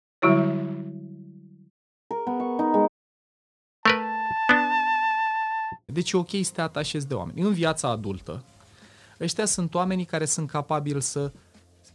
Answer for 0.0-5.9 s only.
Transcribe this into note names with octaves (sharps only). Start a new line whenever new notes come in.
D3 F#3 G3 E4 F#4 C#5
A#4
B3
C#6
D#4
G#3
A3 A#4 B4 A5
B3 D4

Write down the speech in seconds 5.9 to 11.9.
Deci e ok să te atașezi de oameni. În viața adultă, ăștia sunt oamenii care sunt capabili să